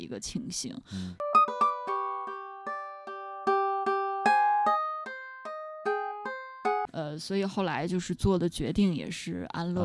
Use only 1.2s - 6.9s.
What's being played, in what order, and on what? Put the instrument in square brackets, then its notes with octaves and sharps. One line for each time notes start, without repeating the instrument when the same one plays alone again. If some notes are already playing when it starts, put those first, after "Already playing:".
Already playing: [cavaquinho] D5
D#6
B4
D6
G4 C#6
G4
D5
G4
G4
G4
C5 G#5
D#5
C5
D#5
G#4 G5
C5
G#4 F#5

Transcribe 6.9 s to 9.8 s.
呃，所以后来就是做的决定也是安乐。